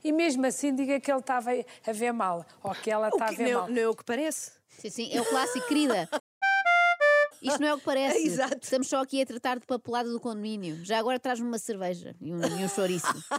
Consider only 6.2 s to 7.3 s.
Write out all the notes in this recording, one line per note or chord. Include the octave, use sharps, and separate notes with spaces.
G5
F5
D5